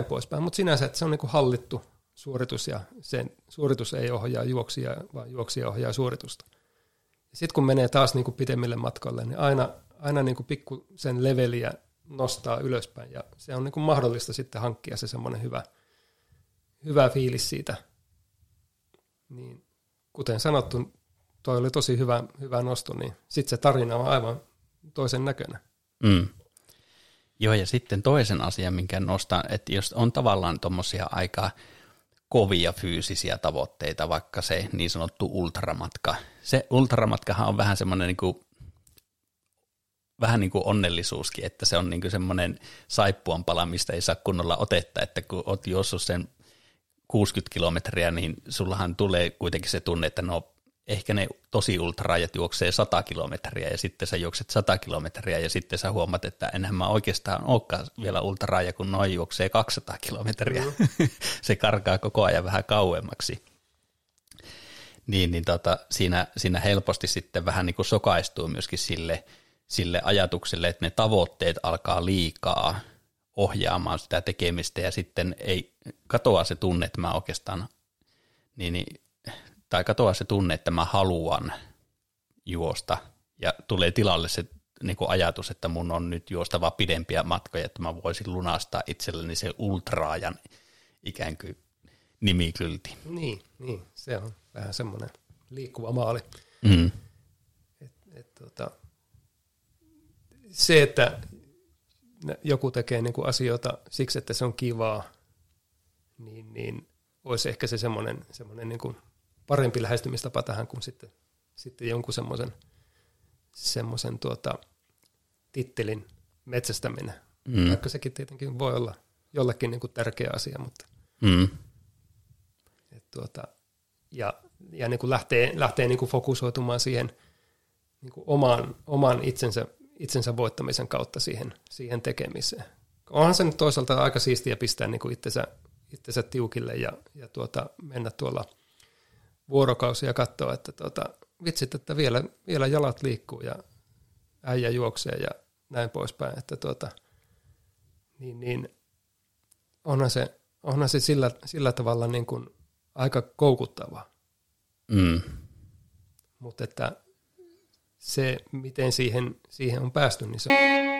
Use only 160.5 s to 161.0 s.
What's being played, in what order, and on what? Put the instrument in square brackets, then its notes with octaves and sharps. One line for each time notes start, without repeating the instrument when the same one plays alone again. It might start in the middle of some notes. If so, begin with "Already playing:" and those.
Already playing: [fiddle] C#4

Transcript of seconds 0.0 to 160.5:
poispäin, mutta sinänsä että se on niin kuin hallittu suoritus ja sen suoritus ei ohjaa juoksia, vaan juoksia ohjaa suoritusta. Sitten kun menee taas niin kuin pidemmille matkoille, niin aina, aina niin kuin pikku sen leveliä nostaa ylöspäin ja se on niin kuin mahdollista sitten hankkia se semmoinen hyvä, hyvä fiilis siitä. Niin, kuten sanottu, toi oli tosi hyvä, hyvä nosto, niin sitten se tarina on aivan toisen näköinen. Mm. Joo, ja sitten toisen asian, minkä nostan, että jos on tavallaan tuommoisia aika kovia fyysisiä tavoitteita, vaikka se niin sanottu ultramatka. Se ultramatkahan on vähän semmoinen niin kuin vähän niin kuin onnellisuuskin, että se on niin kuin semmoinen saippuan pala, mistä ei saa kunnolla otetta, että kun olet juossut sen 60 kilometriä, niin sullahan tulee kuitenkin se tunne, että no ehkä ne tosi ultrarajat juoksee 100 kilometriä ja sitten sä juokset 100 kilometriä ja sitten sä huomaat, että enhän mä oikeastaan olekaan vielä ultraraja, kun noin juoksee 200 kilometriä. Mm. se karkaa koko ajan vähän kauemmaksi. Niin, niin tota, siinä, siinä helposti sitten vähän niin kuin sokaistuu myöskin sille, sille ajatukselle, että ne tavoitteet alkaa liikaa ohjaamaan sitä tekemistä ja sitten ei katoa se tunne, että mä oikeastaan, niin, niin, tai katoa se tunne, että mä haluan juosta ja tulee tilalle se niin kuin ajatus, että mun on nyt juostava pidempiä matkoja, että mä voisin lunastaa itselleni se ultraajan ikään kuin nimikylti. Niin, niin, se on vähän semmoinen liikkuva maali. Mm. Et, et, tota, se, että joku tekee niin kuin asioita siksi, että se on kivaa, niin, niin olisi ehkä se semmoinen, semmoinen niin kuin parempi lähestymistapa tähän kuin sitten, sitten jonkun semmoisen, semmoisen tuota, tittelin metsästäminen. Mm. Vaikka sekin tietenkin voi olla jollekin niin kuin tärkeä asia, mutta mm. et tuota, ja, ja niin kuin lähtee, lähtee niin kuin fokusoitumaan siihen niin kuin oman, oman itsensä, itsensä voittamisen kautta siihen, siihen tekemiseen. Onhan se nyt toisaalta aika siistiä pistää niin kuin itsensä, itsensä tiukille ja, ja tuota, mennä tuolla vuorokausia katsoa, että tuota, vitsit, että vielä, vielä jalat liikkuu ja äijä juoksee ja näin poispäin, että tuota, niin, niin onhan se, onhan se sillä, sillä tavalla niin kuin aika koukuttavaa. Mm. Mutta että se, miten siihen, siihen on päästy, niin se